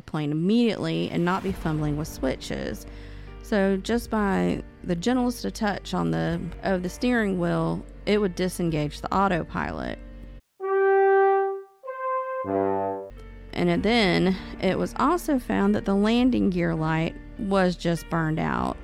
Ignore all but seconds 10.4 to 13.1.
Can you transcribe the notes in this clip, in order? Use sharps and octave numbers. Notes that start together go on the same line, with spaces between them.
G4
C5
G2